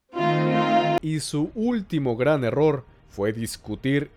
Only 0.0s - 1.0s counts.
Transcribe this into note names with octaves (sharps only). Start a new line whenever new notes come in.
D#3 A3 C4 D#4 F4
F4